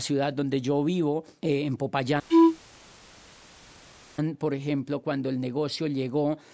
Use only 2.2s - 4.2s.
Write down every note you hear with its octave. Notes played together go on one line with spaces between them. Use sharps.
E4